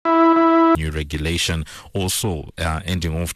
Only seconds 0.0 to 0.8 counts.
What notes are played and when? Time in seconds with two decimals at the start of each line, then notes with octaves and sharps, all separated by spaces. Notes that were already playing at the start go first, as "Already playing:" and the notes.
0.05 E4
0.36 E4